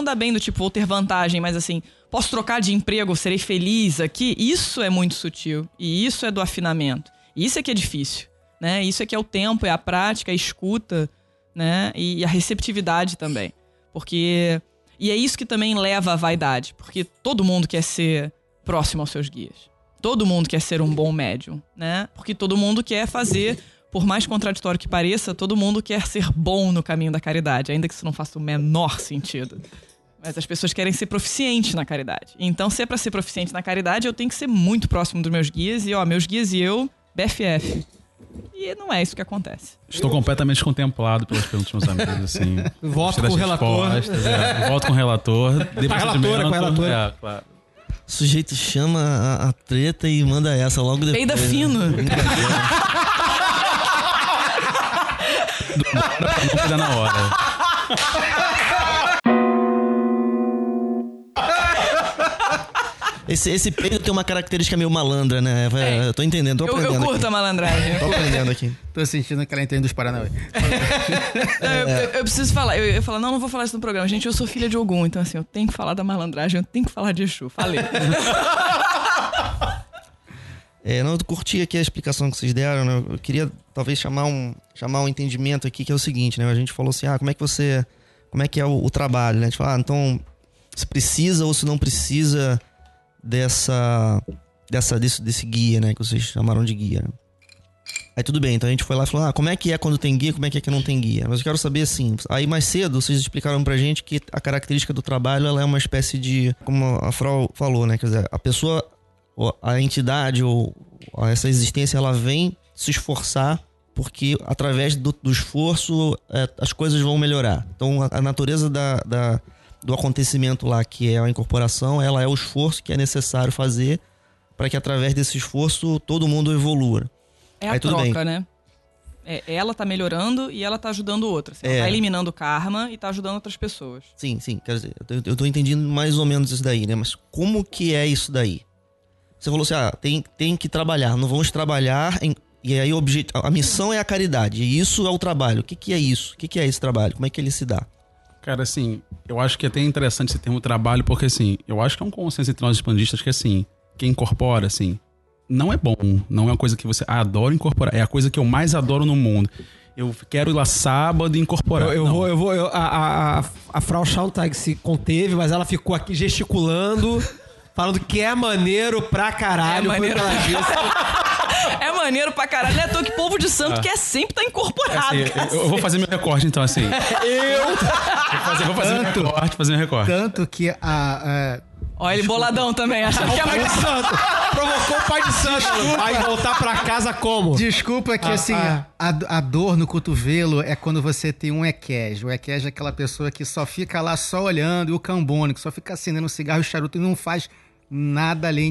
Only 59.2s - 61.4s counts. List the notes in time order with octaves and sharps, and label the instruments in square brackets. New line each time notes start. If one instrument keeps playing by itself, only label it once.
[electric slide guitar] A#3 B3 F4 F#4 B4 D#5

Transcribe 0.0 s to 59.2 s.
dar bem do tipo, vou ter vantagem, mas assim, posso trocar de emprego, serei feliz aqui. Isso é muito sutil. E isso é do afinamento. E isso é que é difícil. Né? Isso é que é o tempo, é a prática, a escuta, né? E a receptividade também. Porque. E é isso que também leva à vaidade. Porque todo mundo quer ser próximo aos seus guias. Todo mundo quer ser um bom médium, né? Porque todo mundo quer fazer, por mais contraditório que pareça, todo mundo quer ser bom no caminho da caridade, ainda que isso não faça o menor sentido. Mas as pessoas querem ser proficientes na caridade. Então, se é pra ser proficiente na caridade, eu tenho que ser muito próximo dos meus guias e, ó, meus guias e eu, BFF. E não é isso que acontece. Estou completamente contemplado pelas perguntas dos meus amigos, assim. Voto com o relator. é. Voto com o relator. Com a relatora, procedimento. com a relatora. É, claro. O sujeito chama a, a treta e manda essa logo depois. Peida né? fino. Não na hora.